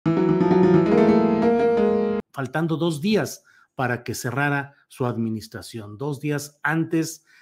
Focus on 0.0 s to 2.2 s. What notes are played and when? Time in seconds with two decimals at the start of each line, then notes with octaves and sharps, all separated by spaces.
0.06 E3
0.17 F#3
0.29 E3
0.40 F3
0.51 F#3
0.63 F3
0.74 E3
0.86 G#3
0.92 A#3
0.97 A3
1.09 A3
1.42 A#3
1.59 A#3
1.77 G#3